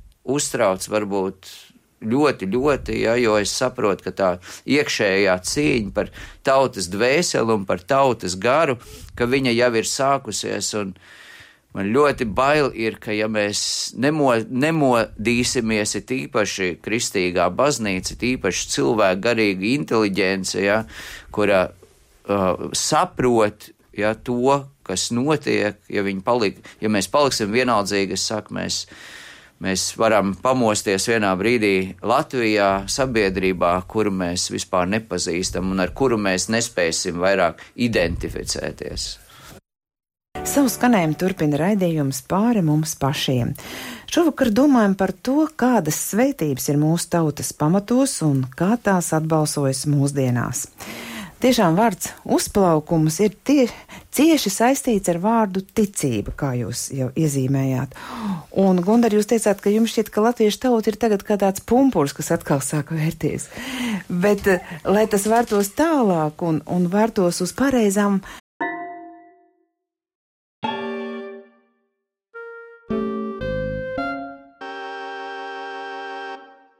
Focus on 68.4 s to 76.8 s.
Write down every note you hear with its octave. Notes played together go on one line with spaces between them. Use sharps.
E4 F#4 F5
A#3 G4 C#5 D5 A5
A#4
A3 C#4 G4
G#1 C5
C#4 F5
C#4 G4 A#4 G5 E6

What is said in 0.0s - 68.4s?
uztrauc varbūt ļoti, ļoti, ja, jo es saprotu, ka tā iekšējā cīņa par tautas dvēseli un par tautas garu, ka viņa jau ir sākusies. Man ļoti bail ir, ka ja mēs nemo, nemodīsimies, ir tīpaši kristīgā baznīca, tīpaši cilvēku garīga inteliģence, ja, kura uh, saprot ja, to, kas notiek, ja, palik, ja mēs paliksim vienaldzīgi, es saku, mēs, mēs varam pamosties vienā brīdī Latvijā, sabiedrībā, kuru mēs vispār nepazīstam un ar kuru mēs nespēsim vairāk identificēties. Savu skanējumu turpina raidījums pāri mums pašiem. Šovakar domājam par to, kādas svētības ir mūsu tautas pamatos un kā tās atbalsojas mūsdienās. Tiešām vārds uzplaukums ir tie, cieši saistīts ar vārdu ticība, kā jūs jau iezīmējāt. Un, Gundar, jūs teicāt, ka jums šķiet, ka latviešu tauta ir tagad kā tāds pumpurs, kas atkal sāk vērties. Bet, eh, lai tas vērtos tālāk un, un vērtos uz pareizām,